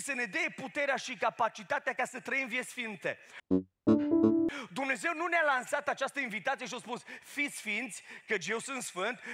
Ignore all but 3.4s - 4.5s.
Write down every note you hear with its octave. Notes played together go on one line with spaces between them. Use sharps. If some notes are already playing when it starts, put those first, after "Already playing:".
F#2
A2 D4
E4
A2 E4